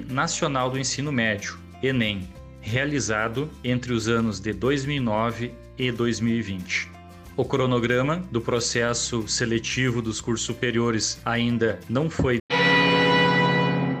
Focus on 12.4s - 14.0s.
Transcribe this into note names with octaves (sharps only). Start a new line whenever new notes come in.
F2 C#3 B4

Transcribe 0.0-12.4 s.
Nacional do Ensino Médio, ENEM, realizado entre os anos de 2009 e 2020. O cronograma do processo seletivo dos cursos superiores ainda não foi